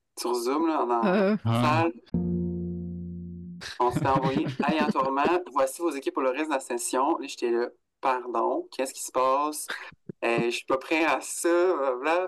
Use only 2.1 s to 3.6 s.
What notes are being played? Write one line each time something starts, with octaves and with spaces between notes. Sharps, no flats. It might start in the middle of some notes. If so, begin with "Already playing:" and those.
F2 F3 A#3